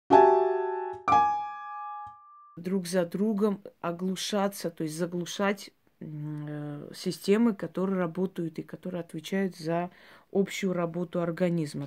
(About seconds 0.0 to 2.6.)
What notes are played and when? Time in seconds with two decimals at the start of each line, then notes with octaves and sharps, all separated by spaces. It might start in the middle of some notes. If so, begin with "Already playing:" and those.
0.10 F#4 G4 E5 G#5 A5
1.08 G#5 D6